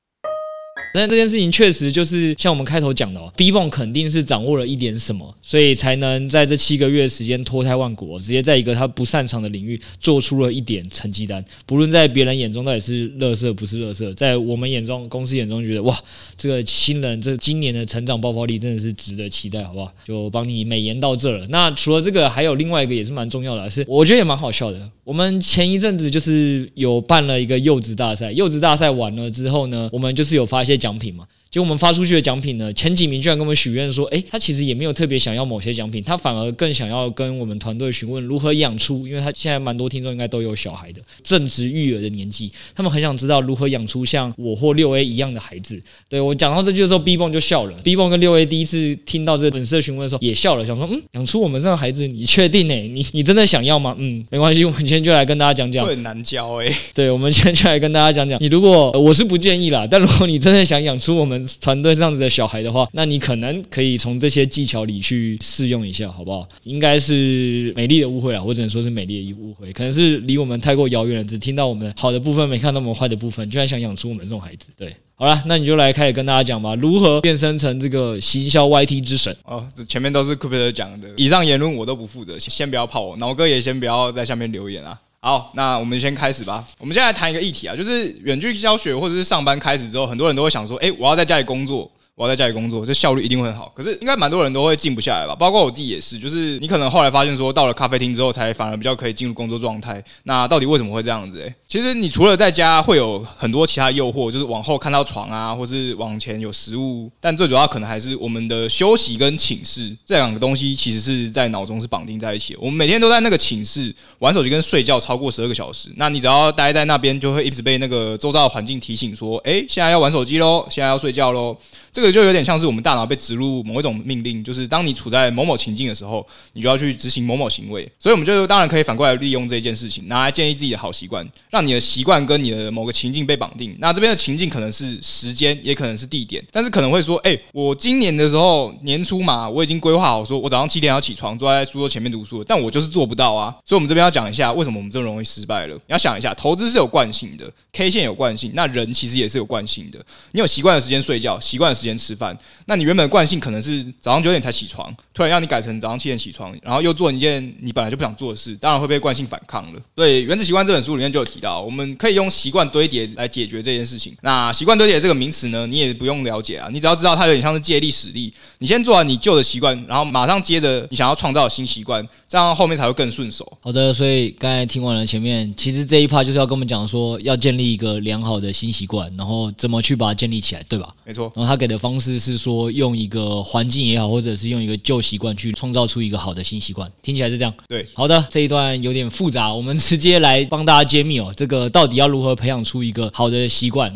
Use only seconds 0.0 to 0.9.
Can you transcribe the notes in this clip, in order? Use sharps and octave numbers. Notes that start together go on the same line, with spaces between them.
D#5
G#6 A#6 B6